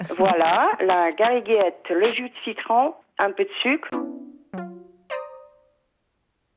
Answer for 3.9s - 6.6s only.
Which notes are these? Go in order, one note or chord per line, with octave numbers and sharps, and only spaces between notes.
B3 C#4 D4 E4
F#3 F4
C5 D5 A#5 D#6